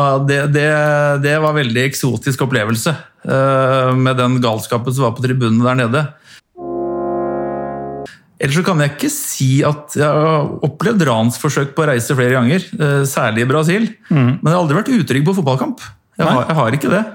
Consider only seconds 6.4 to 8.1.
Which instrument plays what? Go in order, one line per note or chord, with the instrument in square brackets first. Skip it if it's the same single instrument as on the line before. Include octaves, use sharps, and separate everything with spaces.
[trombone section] C#2 C#3 G#3 C4 F4